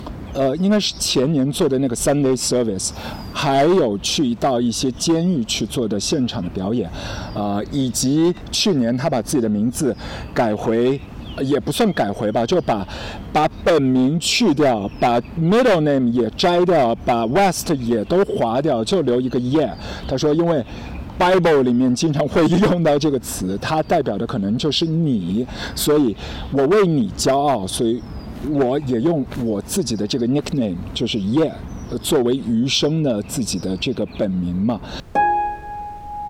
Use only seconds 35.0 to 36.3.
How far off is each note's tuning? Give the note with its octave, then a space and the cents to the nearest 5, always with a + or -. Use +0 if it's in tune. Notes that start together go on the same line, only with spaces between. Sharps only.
G#5 +0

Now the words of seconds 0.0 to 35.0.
呃，应该是前年做的那个 Sunday Service，还有去到一些监狱去做的现场的表演，呃，以及去年他把自己的名字改回。也不算改回吧，就把 把本名去掉，把 middle name 也摘掉，把 West 也都划掉，就留一个 Yeah。他说，因为 Bible 里面经常会用到这个词，它代表的可能就是你，所以 我为你骄傲，所以 我也用我自己的这个 nickname，就是 Yeah。作为余生的自己的这个本名嘛，